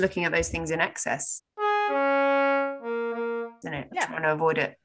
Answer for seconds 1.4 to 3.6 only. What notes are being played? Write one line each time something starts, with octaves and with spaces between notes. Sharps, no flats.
G#4
C#4
A#3
A#3